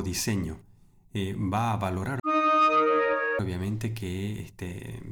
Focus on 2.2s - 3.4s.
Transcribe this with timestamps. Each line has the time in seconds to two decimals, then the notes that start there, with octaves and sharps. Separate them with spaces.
2.24 D#4 D#6
2.45 D#4
2.67 A#4
2.87 C#5
3.08 C#5